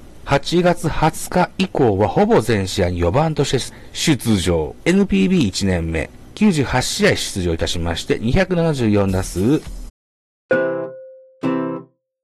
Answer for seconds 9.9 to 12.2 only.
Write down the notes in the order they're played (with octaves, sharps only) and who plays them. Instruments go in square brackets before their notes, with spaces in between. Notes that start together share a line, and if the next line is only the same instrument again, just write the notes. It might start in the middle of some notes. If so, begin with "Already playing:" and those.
[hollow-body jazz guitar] C3 E3 C4 [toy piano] C5
[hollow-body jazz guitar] C3 E3 C4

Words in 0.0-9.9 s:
8月20日以降はほぼ全試合に4番として出場。NPB1 年目、98試合出場いたしまして、274打数、